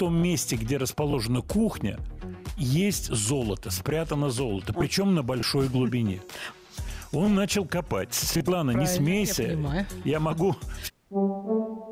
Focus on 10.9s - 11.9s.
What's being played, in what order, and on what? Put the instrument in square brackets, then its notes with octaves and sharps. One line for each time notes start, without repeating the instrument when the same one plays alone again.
[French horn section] G3
A3